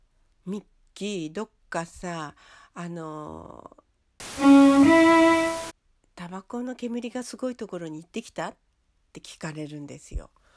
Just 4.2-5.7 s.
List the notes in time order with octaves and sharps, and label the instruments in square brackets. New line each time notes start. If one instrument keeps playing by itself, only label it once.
[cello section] C#4
E4